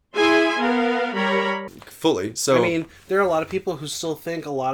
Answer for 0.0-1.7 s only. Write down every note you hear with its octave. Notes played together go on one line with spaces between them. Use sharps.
E4 G#4 E5 G#5 C6
B3 A#4 F5
G3 A#4 C#5 A#5 B5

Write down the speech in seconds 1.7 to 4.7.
fully so I mean, there are a lot of people who still think a lot